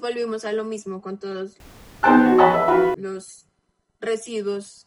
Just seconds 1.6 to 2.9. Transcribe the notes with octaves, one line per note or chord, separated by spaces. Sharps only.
B3 D#4 C5 G5 A5 F#6
F#4
C#5 D#5 F#5 A5 B5
B4 E5
F4 F#4 B4